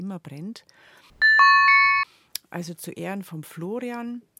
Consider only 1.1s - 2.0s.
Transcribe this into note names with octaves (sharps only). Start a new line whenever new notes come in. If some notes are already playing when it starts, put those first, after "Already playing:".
A6
C#6
C#7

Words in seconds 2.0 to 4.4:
Also zu Ehren vom Florian